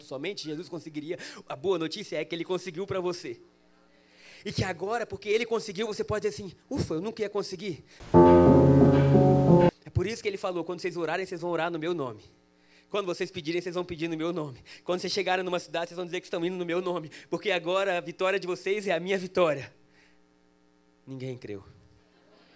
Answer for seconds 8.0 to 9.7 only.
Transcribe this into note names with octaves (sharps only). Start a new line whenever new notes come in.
F2
C#3
C#3
F#3
F3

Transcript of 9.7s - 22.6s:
É por isso que ele falou: quando vocês orarem, vocês vão orar no meu nome. Quando vocês pedirem, vocês vão pedir no meu nome. Quando vocês chegarem numa cidade, vocês vão dizer que estão indo no meu nome. Porque agora a vitória de vocês é a minha vitória. Ninguém creu.